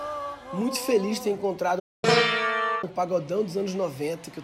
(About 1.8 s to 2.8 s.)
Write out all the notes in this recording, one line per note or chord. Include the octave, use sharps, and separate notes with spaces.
A3 A#3